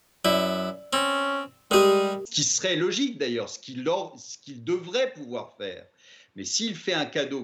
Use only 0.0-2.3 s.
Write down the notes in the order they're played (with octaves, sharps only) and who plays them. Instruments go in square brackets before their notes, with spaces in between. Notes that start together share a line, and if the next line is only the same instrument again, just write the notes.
[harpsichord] F#2 E4 [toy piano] D5
[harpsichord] C4 [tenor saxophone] C#4
[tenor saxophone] G3 [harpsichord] G#3 G#4 [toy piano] G4 A#4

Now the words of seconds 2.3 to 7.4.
qui serait logique d'ailleurs, ce qu'il devrait pouvoir faire, mais s'il fait un cadeau